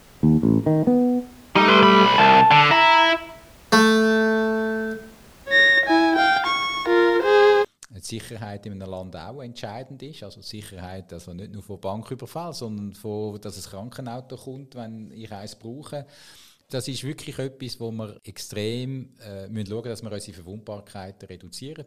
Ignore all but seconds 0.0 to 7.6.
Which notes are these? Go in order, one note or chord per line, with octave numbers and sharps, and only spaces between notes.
D#2
A1
D#3
B3
G3 A3 D#4
B4 C6
B1 B5
C2 A5
D3
E4 A#5
A3
C#5 A#6
E4 G#5
F5 G5
C#6
F4 A#4
G#4 C5